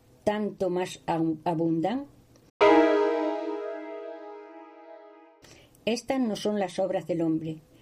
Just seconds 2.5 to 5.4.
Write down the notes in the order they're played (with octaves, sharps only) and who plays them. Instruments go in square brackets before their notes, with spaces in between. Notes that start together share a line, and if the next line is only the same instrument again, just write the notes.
[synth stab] D#4 E4 G#4 A#4 E5